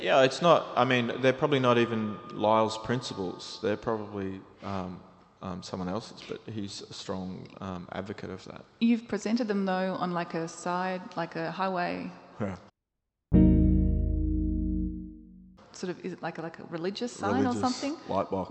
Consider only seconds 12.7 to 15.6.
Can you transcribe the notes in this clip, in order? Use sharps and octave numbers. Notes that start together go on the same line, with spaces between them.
G1 D#2 C3 F#3 A#3 D#4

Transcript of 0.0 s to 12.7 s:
yeah, it's not. I mean, they're probably not even Lyall's principles. They're probably um, um, someone else's, but he's a strong um, advocate of that. You've presented them though on like a side, like a highway, Yeah.